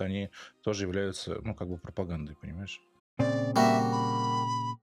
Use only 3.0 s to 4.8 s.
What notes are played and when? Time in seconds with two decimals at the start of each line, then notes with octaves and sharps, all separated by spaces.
3.19 A#2 C#3 C4 D5
3.56 G3 A#3 F#4 E5
3.92 B5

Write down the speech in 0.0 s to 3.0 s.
они тоже являются, ну, как бы пропагандой, понимаешь?